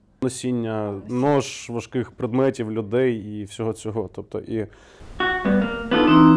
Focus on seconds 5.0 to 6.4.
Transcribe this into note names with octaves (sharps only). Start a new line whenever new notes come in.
F#4
G2 B3
A#3
B3 D4 D#4 F4 A4 D#6
E3 C4 D#4 A#5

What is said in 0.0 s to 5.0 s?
носіння, нож важких предметів, людей і всього цього. Тобто, і